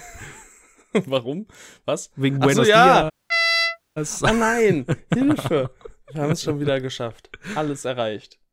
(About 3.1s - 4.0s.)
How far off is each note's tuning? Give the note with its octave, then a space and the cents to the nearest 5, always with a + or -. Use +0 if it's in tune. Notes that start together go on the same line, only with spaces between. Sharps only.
E5 +25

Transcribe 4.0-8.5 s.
Dias. Oh nein! Hilfe! Wir haben es schon wieder geschafft. Alles erreicht.